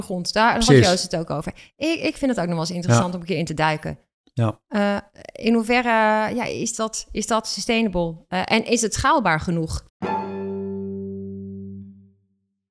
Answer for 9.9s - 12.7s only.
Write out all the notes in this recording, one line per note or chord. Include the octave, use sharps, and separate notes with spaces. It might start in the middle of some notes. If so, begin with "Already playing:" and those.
G2 G3 G#4 G#5 A5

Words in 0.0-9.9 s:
grond, daar had Joost het ook over. Ik, ik vind het ook nog wel eens interessant ja. om een keer in te duiken. Ja. Uh, in hoeverre ja, is, dat, is dat sustainable? en is het schaalbaar genoeg?